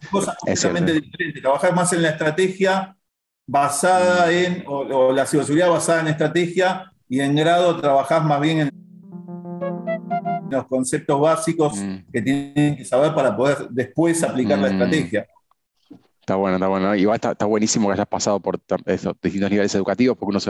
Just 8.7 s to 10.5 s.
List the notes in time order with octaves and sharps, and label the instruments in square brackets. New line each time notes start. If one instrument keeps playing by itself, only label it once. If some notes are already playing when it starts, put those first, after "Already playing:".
Already playing: [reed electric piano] F3 G#3
G3
F3
F3
F3
[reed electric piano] F3 G#3 [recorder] C#5
[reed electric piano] G3 A#3
[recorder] E5
[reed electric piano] E3 G3 [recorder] F5
[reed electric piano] E3 G3 [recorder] F5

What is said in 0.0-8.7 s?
Cosas completamente diferentes. Trabajar más en la estrategia basada en, o, la ciberseguridad basada en estrategia, y en grado trabajás más bien en